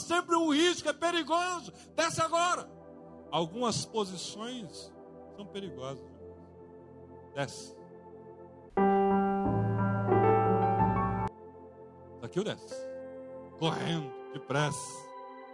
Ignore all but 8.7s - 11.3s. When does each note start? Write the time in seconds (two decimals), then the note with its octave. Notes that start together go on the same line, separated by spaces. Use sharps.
8.77 G3 G4
9.11 G3
9.45 A1
9.78 G3
10.08 F#4
10.12 A2 G4
10.23 A4
10.29 G4
10.46 F#3 A4
10.62 G5
10.79 B1 A5
10.96 C#6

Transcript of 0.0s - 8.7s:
sempre um risco, é perigoso. Desce agora. Algumas posições são perigosos. Desce.